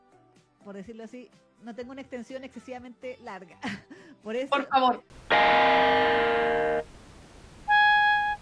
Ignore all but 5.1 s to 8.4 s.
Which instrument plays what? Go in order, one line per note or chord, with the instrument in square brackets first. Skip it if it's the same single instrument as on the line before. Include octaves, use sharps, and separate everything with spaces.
[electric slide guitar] A#4 D#5 F5 G#5
[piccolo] G#5